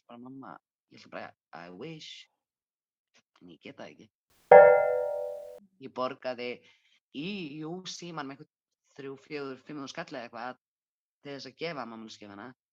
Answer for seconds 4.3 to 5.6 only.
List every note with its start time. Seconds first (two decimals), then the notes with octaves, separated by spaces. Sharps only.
4.51 B4 D5 D#5 F#5 G5 A#5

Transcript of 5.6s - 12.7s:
Ég borgaði í, jú, síman með eitthvað þrjú, fjögur, fimmur skall eða eitthvað til þess að gefa ammælskjöfina.